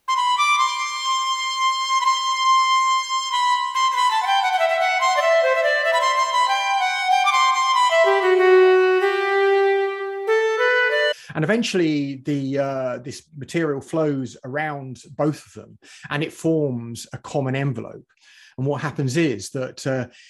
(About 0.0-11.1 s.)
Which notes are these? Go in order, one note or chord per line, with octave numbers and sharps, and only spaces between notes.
C6
B5
D6
C6
B5
C6
B5
C6
C6
B5
A5
F#5
G5
F#5
F#5
E5
E5
F#5
C6
D5
E5
C5
E5
D5
E5
B5
C6
C6
B5
G5
F#5
G5
D6
C6
C6
B5
E5
G4
F#4
F#4
G4
A4
B4
D5